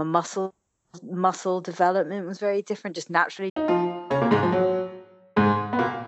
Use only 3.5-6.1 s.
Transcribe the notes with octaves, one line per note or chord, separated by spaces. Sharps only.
D#4
F3 F4
C#3 C#4
A#2 A#3
G#2 G#3
F3
F#3
G#2 G#3
B3
A#2 A#3